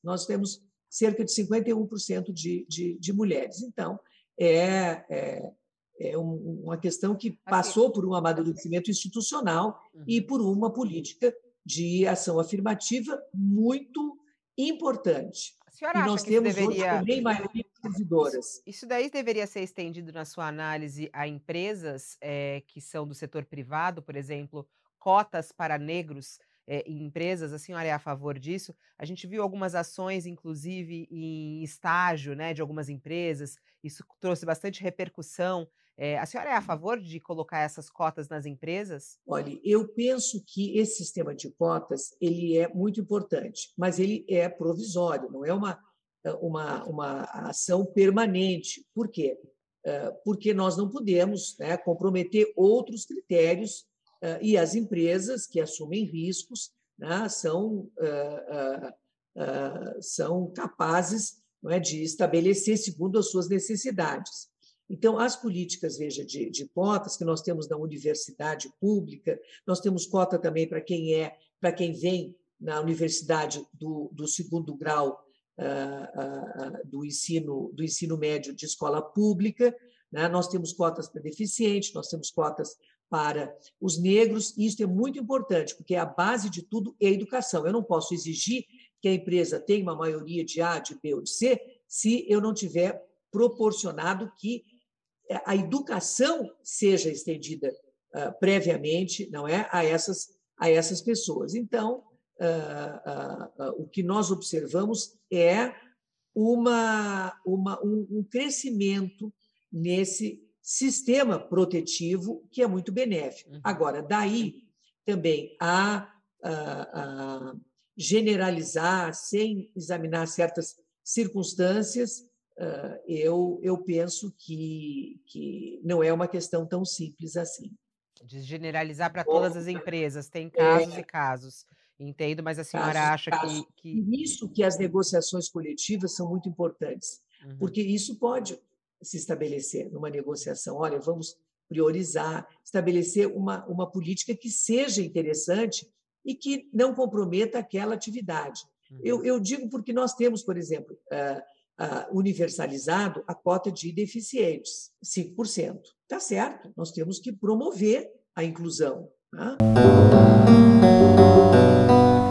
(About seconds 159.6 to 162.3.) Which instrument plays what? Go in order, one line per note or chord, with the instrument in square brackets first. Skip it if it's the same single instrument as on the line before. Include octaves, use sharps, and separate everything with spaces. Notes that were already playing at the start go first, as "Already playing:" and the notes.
Already playing: [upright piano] A2
[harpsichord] B2
[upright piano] G2
G#2
[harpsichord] C2 [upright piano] A2
[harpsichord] A#3
F#3
[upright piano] G2
[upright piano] G2 [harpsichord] F#3
[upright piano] G2
[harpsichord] B2
B3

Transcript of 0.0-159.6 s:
Nós temos cerca de 51% de, de, de mulheres. Então, é, é, é uma questão que passou por um amadurecimento institucional e uhum. por uma política de ação afirmativa muito importante. senhora e acha nós que temos deveria... hoje maioria servidoras. Isso daí deveria ser estendido na sua análise a empresas é, que são do setor privado, por exemplo, cotas para negros é, em empresas, a senhora é a favor disso? A gente viu algumas ações, inclusive, em estágio né, de algumas empresas, isso trouxe bastante repercussão. É, a senhora é a favor de colocar essas cotas nas empresas? Olha, eu penso que esse sistema de cotas ele é muito importante, mas ele é provisório, não é uma, uma, uma ação permanente. Por quê? Porque nós não podemos né, comprometer outros critérios e as empresas que assumem riscos né, são, são capazes é, de estabelecer segundo as suas necessidades. Então, as políticas, veja, de, de, cotas que nós temos na universidade pública, nós temos cota também para quem é, para quem vem na universidade do, do segundo grau uh, uh, do ensino do ensino médio de escola pública, né? nós temos cotas para deficientes, nós temos cotas para os negros, e isso é muito importante, porque a base de tudo é a educação. Eu não posso exigir que a empresa tenha uma maioria de A, de B ou de C, se eu não tiver proporcionado que a educação seja estendida uh, previamente, não é, a essas a essas pessoas. Então, uh, uh, o que nós observamos é uma, uma um, um crescimento nesse sistema protetivo que é muito benéfico. Uhum. Agora, daí também a, a, a generalizar sem examinar certas circunstâncias, eu, eu penso que, que não é uma questão tão simples assim. De generalizar para todas as empresas, tem casos é. e casos. Entendo, mas a senhora casos, acha casos. que, que. Isso que as negociações coletivas são muito importantes, uhum. porque isso pode se estabelecer numa negociação. Olha, vamos priorizar, estabelecer uma, uma política que seja interessante e que não comprometa aquela atividade. Uhum. Eu, eu digo porque nós temos, por exemplo, uh, uh, universalizado a cota de deficientes, 5%. Está certo, nós temos que promover a inclusão, tá?